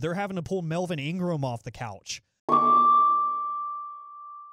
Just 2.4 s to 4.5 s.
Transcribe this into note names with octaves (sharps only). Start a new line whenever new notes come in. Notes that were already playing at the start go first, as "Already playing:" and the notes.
C#6 D6